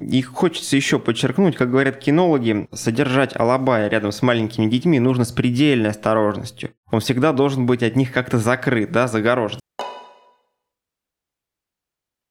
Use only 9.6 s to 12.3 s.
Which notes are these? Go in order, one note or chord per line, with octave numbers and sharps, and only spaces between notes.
B4 B5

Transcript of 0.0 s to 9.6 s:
И хочется еще подчеркнуть, как говорят кинологи, содержать алабая рядом с маленькими детьми нужно с предельной осторожностью. Он всегда должен быть от них как-то закрыт, да, загорожен.